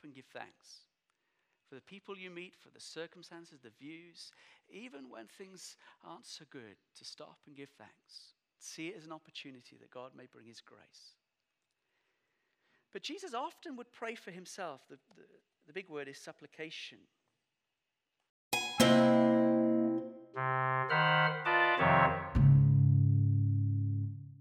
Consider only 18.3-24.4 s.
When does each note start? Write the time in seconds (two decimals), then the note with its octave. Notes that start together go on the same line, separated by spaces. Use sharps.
18.53 G#5
18.80 C3 A#3 C4 E4 D#5
20.35 C3
20.90 D#3 C5 F#5 B5 F6
21.45 F4 B4 D5 D#5 A5 D6
21.79 F2 C3 D#3 F3 C#5 E5
22.35 G#2 C#3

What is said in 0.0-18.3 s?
and give thanks for the people you meet, for the circumstances, the views, even when things aren't so good, to stop and give thanks. See it as an opportunity that God may bring His grace. But Jesus often would pray for Himself. The, the, the big word is supplication.